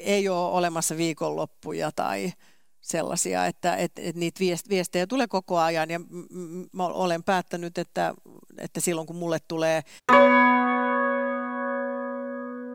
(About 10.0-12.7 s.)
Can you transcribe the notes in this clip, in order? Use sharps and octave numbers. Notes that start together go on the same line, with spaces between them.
B3 C#5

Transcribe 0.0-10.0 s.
Ei ole olemassa viikonloppuja tai, sellaisia, että, että, että niitä viestejä tulee koko ajan ja mä olen päättänyt, että, että silloin kun mulle tulee